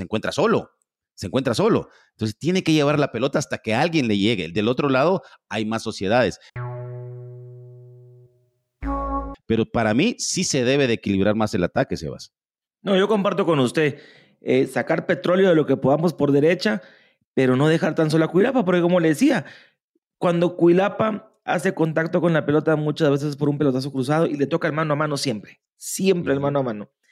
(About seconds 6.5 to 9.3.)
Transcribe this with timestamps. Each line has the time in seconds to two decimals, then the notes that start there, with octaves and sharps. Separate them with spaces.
6.56 B2
8.83 A1 C#4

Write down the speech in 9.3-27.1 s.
Pero para mí sí se debe de equilibrar más el ataque, Sebas. No, yo comparto con usted. Eh, sacar petróleo de lo que podamos por derecha pero no dejar tan solo a Cuilapa, porque como le decía, cuando Cuilapa hace contacto con la pelota muchas veces por un pelotazo cruzado y le toca el mano a mano siempre, siempre el mano a mano.